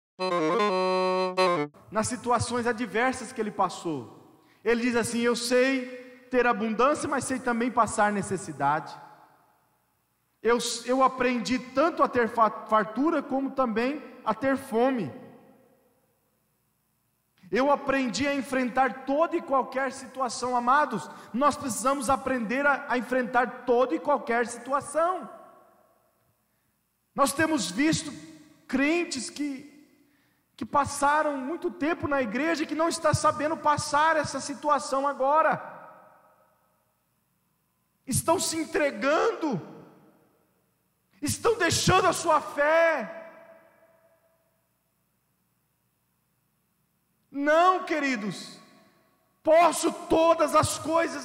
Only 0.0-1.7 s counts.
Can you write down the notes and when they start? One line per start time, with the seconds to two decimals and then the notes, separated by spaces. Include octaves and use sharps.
0.20 F#3
0.30 F3
0.39 D#3
0.50 F3
0.54 A#3
0.58 G#3
0.69 F#3
1.37 F#3
1.47 F3
1.56 D3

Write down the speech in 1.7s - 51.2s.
Nas situações adversas que ele passou. Ele diz assim: Eu sei ter abundância, mas sei também passar necessidade. Eu, eu aprendi tanto a ter fartura, como também a ter fome. Eu aprendi a enfrentar toda e qualquer situação, amados. Nós precisamos aprender a, a, enfrentar toda e qualquer situação. Nós temos visto crentes que, que passaram muito tempo na igreja e que não está sabendo passar essa situação agora. Estão se entregando, estão deixando a sua fé, Não, queridos. Posso todas as coisas